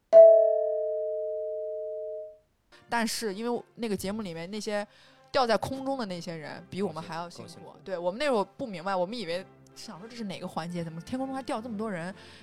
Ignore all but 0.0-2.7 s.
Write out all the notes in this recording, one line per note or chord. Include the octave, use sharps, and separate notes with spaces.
A4 D#5 E5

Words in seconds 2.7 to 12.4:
但是因为那个节目里面那些吊在空中的那些人，比我们还要辛苦。对我们那时候不明白，我们以为想说这是哪个环节，怎么天空中还掉这么多人？